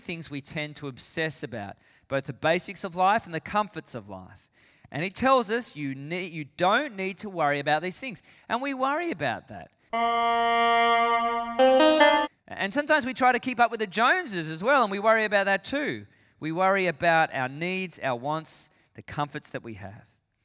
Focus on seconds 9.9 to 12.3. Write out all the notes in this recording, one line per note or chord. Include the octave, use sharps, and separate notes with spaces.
A#3
C4
D#4
D4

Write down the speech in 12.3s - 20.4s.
And sometimes we try to keep up with the Joneses as well, and we worry about that too. We worry about our needs, our wants, the comforts that we have.